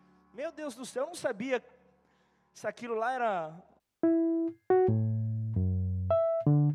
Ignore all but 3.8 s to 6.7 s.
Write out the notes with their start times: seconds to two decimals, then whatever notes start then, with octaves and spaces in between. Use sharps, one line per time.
4.03 E4
4.70 F#4
4.88 A2
5.56 F#2
6.11 E5
6.47 D3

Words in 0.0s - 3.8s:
Meu Deus do céu, eu não sabia se aquilo lá era